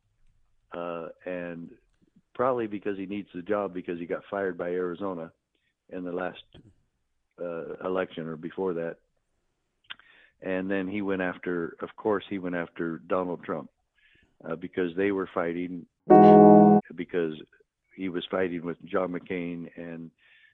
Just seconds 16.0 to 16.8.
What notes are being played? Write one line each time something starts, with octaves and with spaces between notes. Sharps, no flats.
G#2 E3 G#3 D#4 F#4